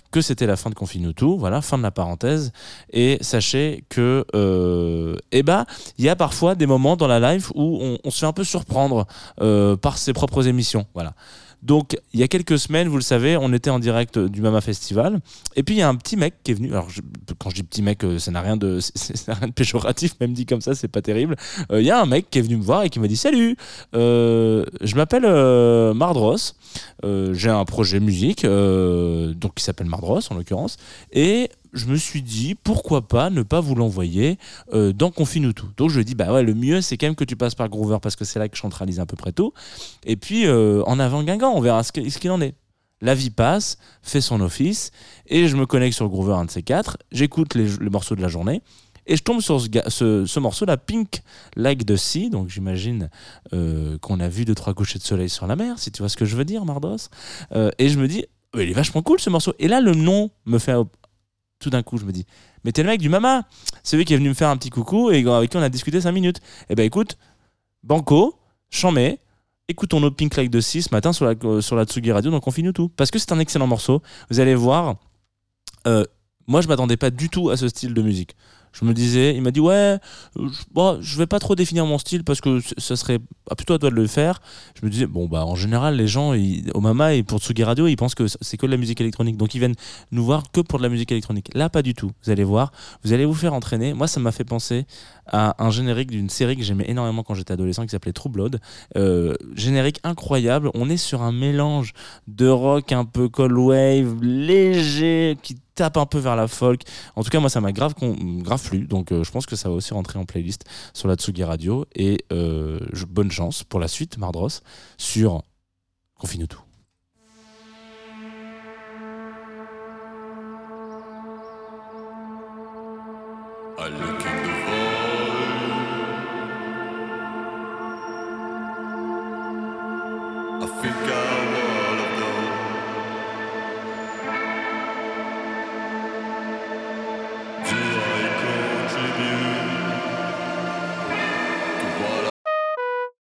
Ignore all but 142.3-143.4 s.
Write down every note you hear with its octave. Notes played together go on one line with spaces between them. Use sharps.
D#5
B4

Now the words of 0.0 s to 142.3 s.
Que c'était la fin de Confine tout voilà fin de la parenthèse. Et sachez que euh, eh ben il y a parfois des moments dans la live où on, on se fait un peu surprendre euh, par ses propres émissions voilà donc, il y a quelques semaines, vous le savez, on était en direct du Mama Festival. Et puis, il y a un petit mec qui est venu. Alors, quand je dis petit mec, euh, ça n'a rien de, rien de péjoratif, même dit comme ça, c'est pas terrible. Euh, Il y a un mec qui est venu me voir et qui m'a dit Salut, euh, je m'appelle euh, Mardros. J'ai un projet musique, donc qui s'appelle Mardros en l'occurrence. Et je me suis dit pourquoi pas ne pas vous l'envoyer euh, dans Confine tout. Donc je dit bah ouais le mieux c'est quand même que tu passes par Groover parce que c'est là que je centralise à peu près tout. Et puis euh, en avant Guingamp, on verra ce qu'il en est. La vie passe, fait son office, et je me connecte sur Groover, un de ces quatre, j'écoute les, morceaux de la journée, et je tombe sur ce, ce, ce morceau, la Pink Like the Sea. Donc j'imagine euh, qu'on a vu deux trois couchers de soleil sur la mer, si tu vois ce que je veux dire, Mardos. Euh, et je me dis, il est vachement cool ce morceau. Et là, le nom me fait tout d'un coup, je me dis, mais t'es le mec du Mama, c'est lui qui est venu me faire un petit coucou et avec qui on a discuté cinq minutes. Et ben écoute, Banco, Chamé. Écoutons nos Pink Like the Sea ce matin sur la, euh, sur la Tsugi Radio, donc on finit tout. Parce que c'est un excellent morceau. Vous allez voir, euh, moi je m'attendais pas du tout à ce style de musique. Je me disais, il m'a dit ouais, euh, je, bon, je vais pas trop définir mon style parce que ça serait ah, plutôt à toi de le faire. Je me disais bon bah en général les gens ils- au Mama et pour Tsugi Radio ils pensent que c'est que de la musique électronique donc ils viennent nous voir que pour de la musique électronique. Là pas du tout. Vous allez voir, vous allez vous faire entraîner. Moi ça m'a fait penser à un générique d'une série que j'aimais énormément quand j'étais adolescent qui s'appelait True Blood. Euh, générique incroyable. On est sur un mélange de rock un peu cold wave léger qui tape un peu vers la folk. En tout cas, moi, ça m'a grave, grave plu. Donc, euh, je pense que ça va aussi rentrer en playlist sur la Tsugi Radio. Et euh, bonne chance pour la suite, Mardros, sur Confine tout.